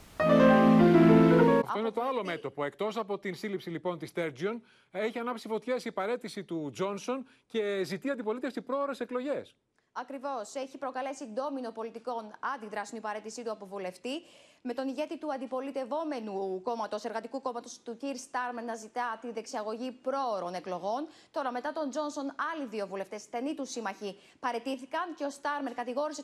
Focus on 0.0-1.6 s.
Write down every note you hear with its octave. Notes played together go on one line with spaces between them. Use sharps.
E3 A3 C4 D#5
D5
C5
G4
F4
E4
A4
B4
A#4
C#5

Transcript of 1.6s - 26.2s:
Αυτό είναι το άλλο μέτωπο. Εκτός από την σύλληψη λοιπόν της Τέρτζιον, έχει ανάψει φωτιές η παρέτηση του Τζόνσον και ζητεί αντιπολίτευση πρόορε εκλογές. Ακριβώς. Έχει προκαλέσει ντόμινο πολιτικών αντιδράσεων η παρέτησή του από βουλευτή. Με τον ηγέτη του αντιπολιτευόμενου κόμματος, εργατικού κόμματος του Κυρ Στάρμερ, να ζητά τη δεξιαγωγή πρόωρων εκλογών. Τώρα, μετά τον Τζόνσον, άλλοι δύο βουλευτές, στενοί του σύμμαχοι, παρετήθηκαν και ο Στάρμερ κατηγόρησε